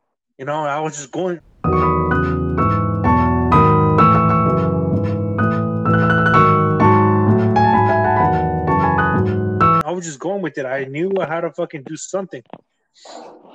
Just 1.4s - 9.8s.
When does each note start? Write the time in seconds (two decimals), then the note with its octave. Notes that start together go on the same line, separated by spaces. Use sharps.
1.64 E2 D#3 F#3 D#6
1.73 C#6
1.82 B5 D#6
2.11 E2 C#3 F#3 D#6 F#6
2.58 G#2 E3 C#6 E6
3.04 E2 B2 F#3 A5 C#6
3.51 G#2 D#3 F#3 B5 D#6
3.98 A2 E3 C#6 E6
4.15 C#6 E6
4.29 C#6 E6
4.46 F#2 C#3 E3
4.92 G#2 E3
5.38 A2 E3 D#6 F#6
5.85 A2 E3 E6
5.93 F#6
6.02 E6
6.10 F#6
6.18 E6
6.26 F#6
6.32 G#2 D#3 F#3 C#6 E6
6.80 G#2 F#3 A5 C#6
7.27 A2 F#3
7.56 G#5
7.64 A5
7.73 G#2 F#3 G#5 B5
7.89 E5 G#5
8.04 F#5 A5
8.16 B5
8.20 E2 D#3 F#3 F#5 A5
8.67 F#2 C#3 E3 A5 C#6
8.82 G#5 B5
8.98 D#6 F#6
9.14 G#2 F#3
9.61 E3 C#6 E6